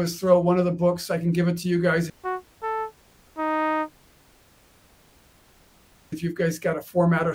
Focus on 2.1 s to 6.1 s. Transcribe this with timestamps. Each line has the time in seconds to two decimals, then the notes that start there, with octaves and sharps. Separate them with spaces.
2.25 F#4
2.63 A4
3.38 D#4